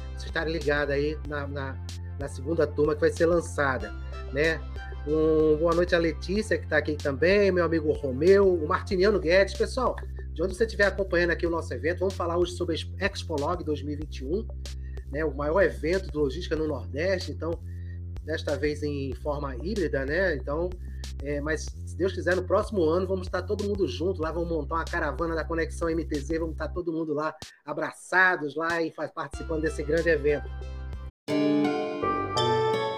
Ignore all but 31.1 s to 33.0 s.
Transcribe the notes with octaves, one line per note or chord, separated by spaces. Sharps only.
D3 G#3 G4
F4 F#5
G1 G4
B2 A4 G6 A6
C#5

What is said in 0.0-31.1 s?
vocês estarem ligados aí na, na, na, segunda turma que vai ser lançada, né? Um, boa noite a Letícia, que está aqui também, meu amigo Romeu, o Martiniano Guedes. Pessoal, de onde você estiver acompanhando aqui o nosso evento, vamos falar hoje sobre a Expolog 2021, né? O maior evento de logística no Nordeste, então, desta vez em forma híbrida, né? Então, é, mas se Deus quiser, no próximo ano vamos estar todo mundo junto lá, vamos montar uma caravana da Conexão MTZ, vamos estar todo mundo lá abraçados lá e participando desse grande evento.